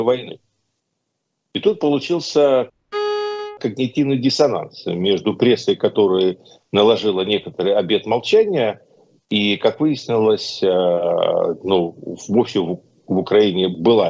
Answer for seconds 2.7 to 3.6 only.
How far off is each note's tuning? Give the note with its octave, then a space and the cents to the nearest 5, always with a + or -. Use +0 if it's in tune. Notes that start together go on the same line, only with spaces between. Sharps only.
G#4 +5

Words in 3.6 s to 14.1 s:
когнитивный диссонанс между прессой, которая наложила некоторый обет молчания, и, как выяснилось, э, ну, в, в Украине была